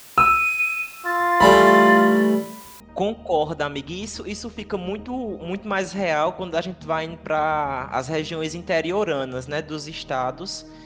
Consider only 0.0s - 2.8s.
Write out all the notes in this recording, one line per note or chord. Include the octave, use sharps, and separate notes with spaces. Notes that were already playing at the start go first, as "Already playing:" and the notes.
E6 D#7
F4 A6
E3 G3 A3 B5